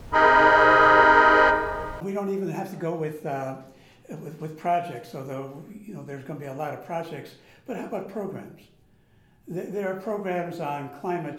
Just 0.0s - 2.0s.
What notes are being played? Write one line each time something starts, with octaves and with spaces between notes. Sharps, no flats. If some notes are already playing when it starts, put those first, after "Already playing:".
C3 D#4 G#4 A#4 D#5 B5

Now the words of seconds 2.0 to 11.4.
we don't even have to go with." Uh, with, with projects, although you know there's going to be a lot of projects, but how about programs? There are programs on climate